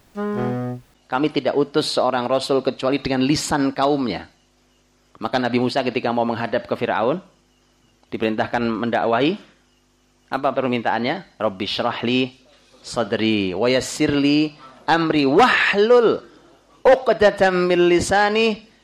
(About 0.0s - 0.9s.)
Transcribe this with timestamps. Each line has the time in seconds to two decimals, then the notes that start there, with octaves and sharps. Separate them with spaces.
0.16 G#3
0.35 B2